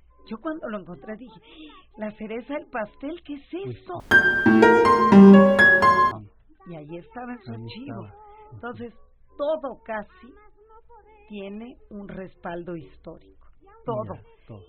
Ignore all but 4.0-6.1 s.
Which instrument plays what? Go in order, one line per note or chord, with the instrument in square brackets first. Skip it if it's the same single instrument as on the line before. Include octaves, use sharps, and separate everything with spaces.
[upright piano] G6
A2
A#4
C6
G3
C#5
G#6
C6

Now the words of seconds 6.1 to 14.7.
sí. Y ahí estaba en su archivo. Entonces, todo casi tiene un respaldo histórico. Todo. Mira, todo.